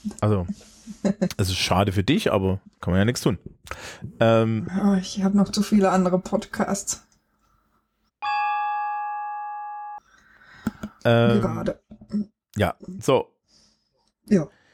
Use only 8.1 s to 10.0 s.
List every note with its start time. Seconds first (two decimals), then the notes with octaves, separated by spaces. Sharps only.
8.22 G#5 C#6 D6 G#6 E7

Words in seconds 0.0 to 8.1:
Also, es ist schade für dich, aber kann man ja nichts tun. Ähm, Oh, ich habe noch zu viele andere Podcasts